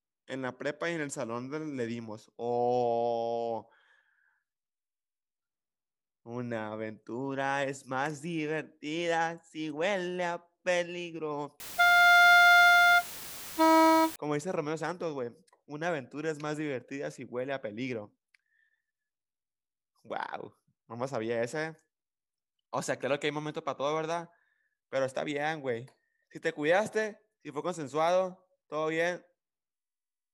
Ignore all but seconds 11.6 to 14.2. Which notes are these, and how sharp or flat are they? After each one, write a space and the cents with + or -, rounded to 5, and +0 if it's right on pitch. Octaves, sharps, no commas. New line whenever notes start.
F5 +10
E4 -40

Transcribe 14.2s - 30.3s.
Como dice Romeo Santos, güey. Una aventura es más divertida si huele a peligro. Wow, no me sabía ese. O sea, claro que hay momentos para todo, ¿verdad? Pero está bien, güey. Si te cuidaste, si fue consensuado, todo bien.